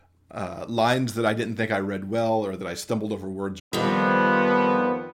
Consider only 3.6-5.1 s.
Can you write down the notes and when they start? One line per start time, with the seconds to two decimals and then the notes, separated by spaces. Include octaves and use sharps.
3.73 F2 D#3 F3 G3 B3 C4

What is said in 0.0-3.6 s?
uh, lines that I didn't think I read well or that I stumbled over words